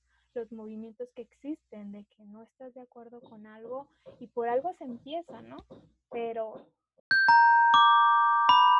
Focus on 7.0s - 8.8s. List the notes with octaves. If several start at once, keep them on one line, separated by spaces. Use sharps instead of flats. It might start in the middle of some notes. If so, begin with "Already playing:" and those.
G6
A#5
D6
B5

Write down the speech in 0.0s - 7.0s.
los movimientos que existen, de que no estás de acuerdo con algo y por algo se empieza, ¿no? Pero